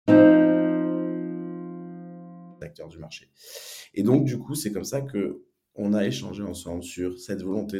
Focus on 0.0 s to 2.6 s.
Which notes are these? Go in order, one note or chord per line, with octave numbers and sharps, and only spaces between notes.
F3 C4 D#4